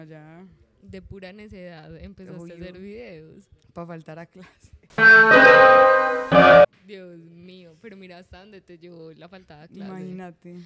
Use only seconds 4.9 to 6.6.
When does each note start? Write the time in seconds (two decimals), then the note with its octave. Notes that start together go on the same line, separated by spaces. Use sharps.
4.98 A3
5.31 C4 B4 D#5
6.32 F2 D5